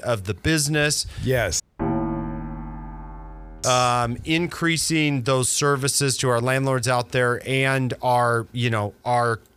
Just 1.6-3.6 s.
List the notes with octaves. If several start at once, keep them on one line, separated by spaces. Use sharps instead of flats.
F#1 D#2 A2 B3 C#4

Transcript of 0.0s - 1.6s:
of the business. Yes.